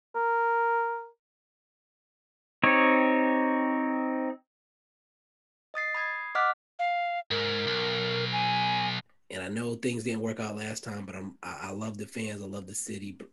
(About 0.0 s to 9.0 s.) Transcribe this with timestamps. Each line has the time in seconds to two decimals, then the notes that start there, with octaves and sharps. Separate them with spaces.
0.15 A#4
2.63 C4 D#4 G4 C#5
5.74 D#5 D#6 A6 C7
5.95 B5 D#6 G#6 C7
6.35 D#5 F#5 D6 F6 F#6 B6
6.79 F5
7.31 G#2 A#4
7.67 B1
8.32 G#5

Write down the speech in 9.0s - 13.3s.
And I know things didn't work out last time, but I'm I, I love the fans, I love the city.